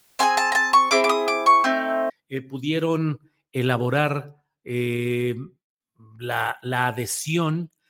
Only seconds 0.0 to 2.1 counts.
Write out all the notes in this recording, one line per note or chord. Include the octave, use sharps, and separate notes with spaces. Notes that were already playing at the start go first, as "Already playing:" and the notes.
C4 F4 G#4 G#5
A5
A#5
A5
C#6
C4 E4 G#4 D6
D6
D#6
D6
C#6
A3 C4 D#4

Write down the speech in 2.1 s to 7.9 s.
eh, pudieron elaborar eh, la, la adhesión,